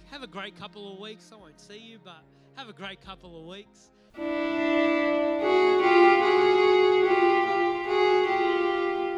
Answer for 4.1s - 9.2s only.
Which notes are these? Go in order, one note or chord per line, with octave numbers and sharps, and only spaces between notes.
D4 E4
F#4 G#4
F4 G4
F#4 G#4
F4 G4
F4 G4
F#4 G#4
F4 G4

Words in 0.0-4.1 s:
Have a great couple of weeks. I won't see you, but have a great couple of weeks.